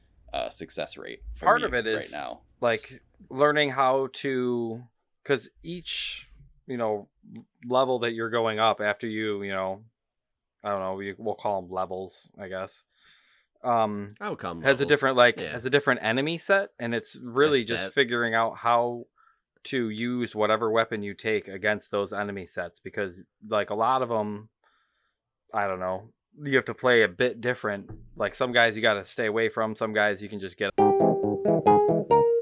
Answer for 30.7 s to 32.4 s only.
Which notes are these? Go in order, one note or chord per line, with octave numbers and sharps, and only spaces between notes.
G#2 G4 G5
E3 G#3 C4
G#2
E3 G#3
G#2 G#4 G#5
E3 G#3
D2 A#4 A#5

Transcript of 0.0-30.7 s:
uh, success rate. Part of it is right now. Like learning how to because each you know level that you're going up after you you know i don't know we, we'll call them levels i guess um I would come has a different like Yeah. has a different enemy set and it's really That's just that. figuring out how to use whatever weapon you take against those enemy sets because like a lot of them i don't know you have to play a bit different. Like some guys you got to stay away from some guys you can just get